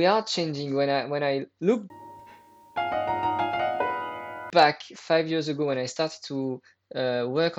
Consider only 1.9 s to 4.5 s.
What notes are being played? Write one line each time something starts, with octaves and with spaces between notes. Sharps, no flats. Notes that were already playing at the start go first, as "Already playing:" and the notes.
Already playing: A#5
F5 G#5
D#5 F#5
F#5 A#5
F#5 A#5
F5 G#5
F5
D#5 F#5
B4